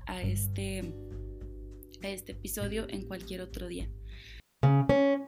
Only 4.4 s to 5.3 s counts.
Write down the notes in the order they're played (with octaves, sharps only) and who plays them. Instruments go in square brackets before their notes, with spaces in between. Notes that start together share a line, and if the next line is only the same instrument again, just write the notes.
[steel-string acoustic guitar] C#3
C#4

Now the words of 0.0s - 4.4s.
a este, a este episodio en cualquier otro día.